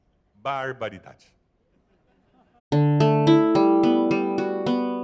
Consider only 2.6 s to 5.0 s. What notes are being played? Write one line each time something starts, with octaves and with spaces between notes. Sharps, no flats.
D3
A3
E4
G3
B3
G3
F#4
B3